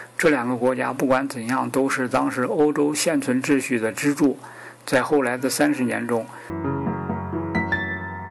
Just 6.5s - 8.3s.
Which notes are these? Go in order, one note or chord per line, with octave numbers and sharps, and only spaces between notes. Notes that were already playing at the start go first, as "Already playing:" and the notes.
Already playing: F#2 E3
C#3
F#2
F#2
E3
F#2 B6
A6